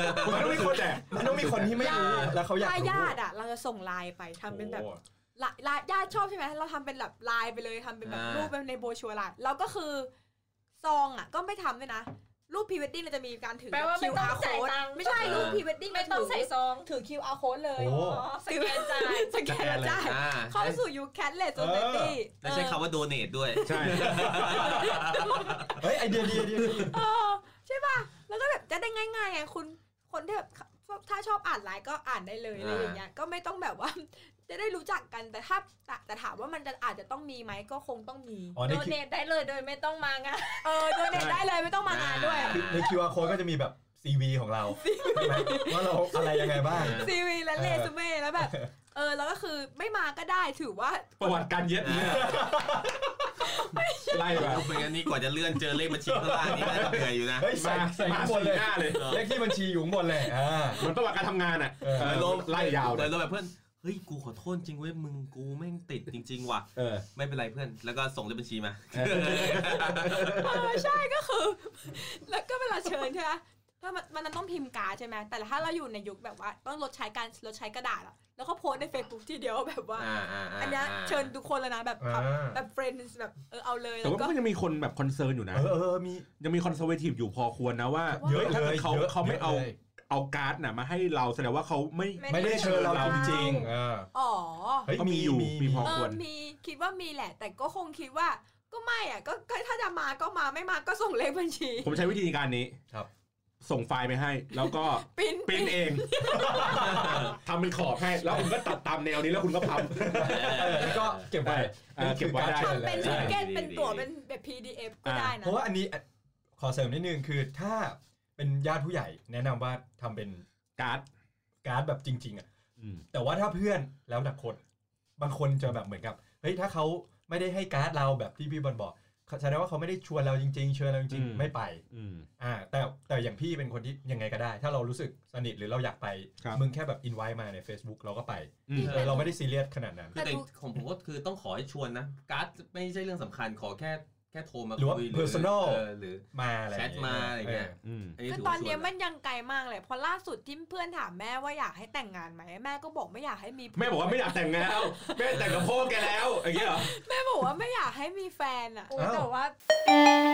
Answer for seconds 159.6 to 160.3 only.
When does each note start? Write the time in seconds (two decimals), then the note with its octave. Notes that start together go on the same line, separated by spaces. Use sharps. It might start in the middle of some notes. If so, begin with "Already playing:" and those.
159.70 D#5
159.88 D4 G5
160.06 G#5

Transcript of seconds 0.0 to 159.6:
มันต้องมีคนแต่มันต้องมีคนที่ไม่รู้แล้วเขาอยากถ้ารู้ญาติอะเราจะส่งไลน์ไปทำเป็นแบบโอ้ไลน์ไลน์ญาติชอบใช่ไหมเราทำเป็นแบบไลน์ไปเลยทำเป็นแบบรูปเป็นในโบรชัวร์ไลน์แล้วก็คือซองอะก็ไม่ทำด้วยนะ รูปพรีเวดดิ้งเราจะมีการถือแปลว่าไม่ต้อง QR จ่าย code ตังค์ไม่ใช่รูปพรีเวดดิ้งไม่ต้องใส่ซองถือ QR code เลยโอ้อ๋อสแกนจ่ายสแกนแล้วจ่ายอ่าเข้าสู่ยุคแคทเลสโซเซตี้แล้วใช้คำว่าโดเนทด้วย ใช่ เฮ้ยไอเดียดีไอเดียดีเออใช่ป่ะแล้วก็แบบจะได้ง่ายๆไงคุณคนที่แบบถ้าชอบอ่านไลน์ก็อ่านได้เลยอะไรอย่างเงี้ยก็ไม่ต้องแบบว่าจะได้รู้จักกันแต่ถ้าแต่แต่ถามว่ามันจะอาจจะต้องมีไหมก็คงต้องมีอ๋อในโดคิเนทได้เลยโดยไม่ต้องมางานเออโดเนทได้เลยไม่ต้องมางานด้วย ใน QR code ก็จะมีแบบ CV ของเรา ใช่ไหมว่าเราอะไรยังไงบ้างซีวีและเออเรซูเม่แล้วแบบเออ แล้วก็คือไม่มาก็ได้ถือว่า ประวัติการเย็ดเนี่ยไล่มาไม่งั้นนี่กว่าจะเลื่อนเจอเลขบัญชีข้างล่างนี่น่าจะเหนื่อยอยู่นะเฮ้ยใส่มาใส่มาข้างบนสี่เลยหน้าเลยเลขที่บัญชีอยู่ข้างบนเลยอ่าเหมือนประวัติการทำงานอะเออเออลงไล่ยาวเลเดิยนลงแบบเพื่อนเฮ้ยกูขอโทษจริงเว้ยมึงกูแม่งติดจริง ๆ ว่ะเออ ไม่เป็นไรเพื่อนแล้วก็ส่งเลขบัญชีมาเออเออใช่ก็คือแล้วก็เวลาเชิญใช่ไหม ถ้ามันมันต้องพิมพ์การ์ดใช่ไหมแต่ถ้าเราอยู่ในยุคแบบว่า ต้องลดใช้การลดใช้กระดาษอะแล้วก็โพสต์ใน Facebook ทีเดียวแบบว่าอ่าอ่าาอันเนี้ยเชิญทุกคนเลยนะแบบอ่า แบบ friend แบบเออเอาเลยแต่แล้วว่าก็ก็ยังมีคนแบบ concern อยู่นะ เออเออมี ยังมี conservative อยู่พอควรนะว่าเยอะฮ้ถ้าเลยเขาเยอะเขาไม่เอาเยอะเลย เอาการ์ดน่ะมาให้เราแสดงว่าเขาไม่ไม่ได้เชิญเราจริงๆเอออ๋อเฮ้ยก็มีอยู่มีพอควรเออมีคิดว่ามีแหละ แต่ก็คงคิดว่าก็ไม่อะก็ก็ถ้าจะมาก็มาไม่มาก็ส่งเลขบัญชี ผมใช้วิธีการนี้ครับส่งไฟล์ไปให้ แล้วก็ print print เอง ทำเป็นขอบให้ แล้วคุณก็ตัดตามแนวนี้แล้วคุณก็พับแล้วก็เก็บไว้ เออเก็บไว้ได้ทำเป็นใช่ ticket ดีเป็นดีตั๋วดีเป็นแบบ PDF ก็ได้นะเพราะว่าอันนี้ ขอเสริมนิดนึงคือถ้าเป็นญาติผู้ใหญ่ แนะนำว่าทำเป็นการ์ดการ์ดแบบจริง ๆอะอืม แต่ว่าถ้าเพื่อนแล้วแต่คนบางคนจะแบบเหมือนกับเฮ้ยถ้าเขาไม่ได้ให้การ์ดเราแบบที่พี่บอลบอกแสดงว่าเขาไม่ได้ชวนเราจริง ๆ เชิญเราจริง อืม ๆ ไม่ไปอืม อ่าแต่แต่อย่างพี่เป็นคนที่ยังไงก็ได้ ถ้าเรารู้สึกสนิทหรือเราอยากไป ครับ มึงแค่แบบอินไว้มาใน Facebook เราก็ไป อืม เออเราไม่ได้ซีเรียสขนาดนั้น คือแต่ของผมก็คือต้องขอให้ชวนนะ การ์ดไม่ใช่เรื่องสำคัญขอแค่แค่โทรมาหรือว่าคุย personal เออหรือมาอะไรแชทมาอะไรเงี้ยอืมอันนี้คือถือตอว่าชวน ตอนเนี้ยมันยังไกลมากเลยเพราะล่าสุดที่เพื่อนถามแม่ว่าอยากให้แต่งงานไหมแม่ก็บอกไม่อยากให้มีแม่บอกว่าไม่อยากแต่งงานแล้ว แม่แต่งกับพ่อแกแล้วอย่างเงี้ยเหรอ แม่บอกว่าไม่อยากให้มีแฟนอะ โอ้แต่ว่า